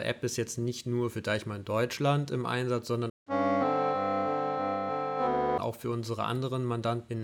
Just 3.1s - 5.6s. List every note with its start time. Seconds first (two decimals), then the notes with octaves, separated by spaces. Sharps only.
3.29 G2 C#4
3.60 D3 C4
3.93 G2
4.25 D3
4.57 G2
4.87 D3
5.19 D2 B3